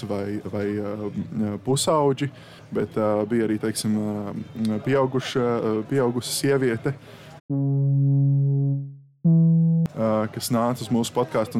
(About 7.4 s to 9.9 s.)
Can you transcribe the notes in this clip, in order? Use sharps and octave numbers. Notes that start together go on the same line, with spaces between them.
C#3
E3